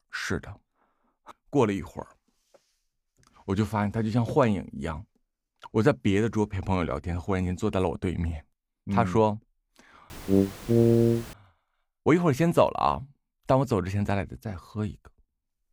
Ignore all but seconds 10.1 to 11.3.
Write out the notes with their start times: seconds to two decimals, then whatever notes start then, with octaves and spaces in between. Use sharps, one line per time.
10.30 G2
10.69 A#2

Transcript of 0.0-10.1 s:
是的。过了一会儿，我就发现他就像幻影一样。我在别的桌陪朋友聊天，忽然间坐在了我对面。他说